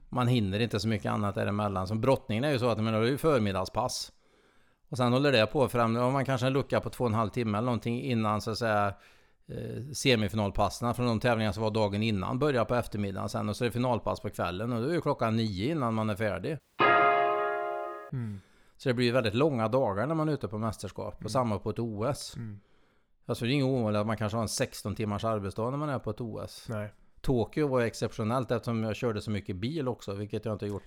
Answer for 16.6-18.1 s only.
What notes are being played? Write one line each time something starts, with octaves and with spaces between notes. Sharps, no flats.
F4 G#4 C#5 D#5 F5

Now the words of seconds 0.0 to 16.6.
Man hinner inte så mycket annat däremellan. Som brottningen är ju så att det är ju förmiddagspass. Och sen håller det på fram, om man kanske en lucka på två och en halv timme eller någonting innan så att säga eh, semifinalpassen från de tävlingar som var dagen innan börjar på eftermiddagen sen och så är det finalpass på kvällen och då är ju klockan nio innan man är färdig.